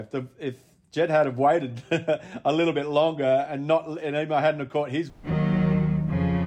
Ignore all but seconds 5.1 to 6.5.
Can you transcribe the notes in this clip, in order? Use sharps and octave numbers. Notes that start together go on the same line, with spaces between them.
D#2 D#3 F#3
F2 C#3 F3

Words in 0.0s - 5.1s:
if the if Jett had have waited a little bit longer and not and Emo hadn't have caught his